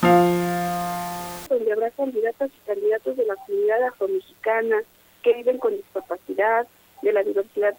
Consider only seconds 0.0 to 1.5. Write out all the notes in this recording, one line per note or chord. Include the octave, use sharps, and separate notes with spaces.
F3 F5